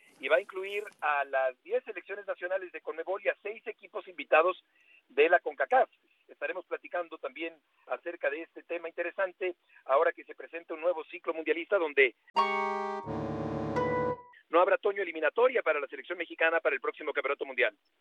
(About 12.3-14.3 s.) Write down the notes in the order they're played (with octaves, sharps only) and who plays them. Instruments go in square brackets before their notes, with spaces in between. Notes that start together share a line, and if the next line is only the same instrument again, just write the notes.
[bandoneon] G#3 G4 [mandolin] A#5 C#6
[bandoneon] D#2 A2 D3
[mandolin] B4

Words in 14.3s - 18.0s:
no habrá toño eliminatoria para la selección mexicana para el próximo campeonato mundial.